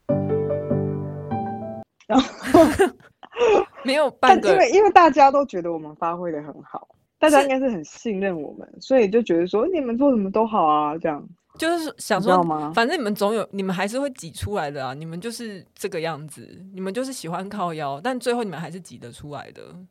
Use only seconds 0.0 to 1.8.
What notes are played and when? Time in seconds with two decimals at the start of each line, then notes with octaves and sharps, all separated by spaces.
0.09 G2 D3 G3 D5
0.29 A4
0.50 D5
0.70 G2 D3 G3 D5
1.31 A2 G3 G5
1.46 G5
1.61 E5